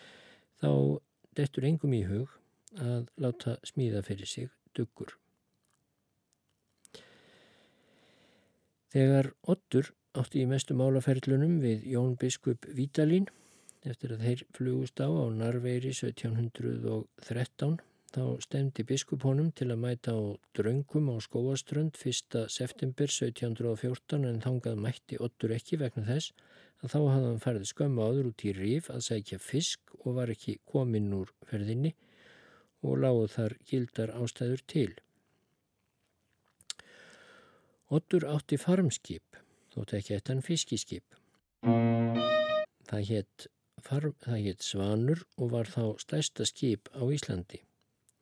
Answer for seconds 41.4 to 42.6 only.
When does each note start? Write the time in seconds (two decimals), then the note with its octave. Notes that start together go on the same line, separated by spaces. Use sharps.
41.64 A#2
42.18 D#5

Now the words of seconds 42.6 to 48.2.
Það hétt hét Svanur og var þá stærsta skip á Íslandi.